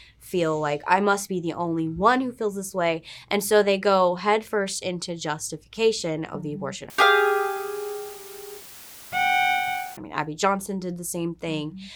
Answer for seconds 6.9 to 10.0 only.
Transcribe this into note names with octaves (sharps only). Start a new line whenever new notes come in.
G4 G#4 F5
F#5 G5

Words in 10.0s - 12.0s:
I mean Abby Johnson did the same thing